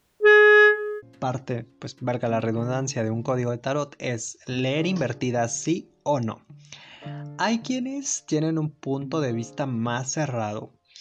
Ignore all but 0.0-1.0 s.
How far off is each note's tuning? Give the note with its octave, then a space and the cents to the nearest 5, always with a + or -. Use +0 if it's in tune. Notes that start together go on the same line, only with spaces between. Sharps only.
G#4 +20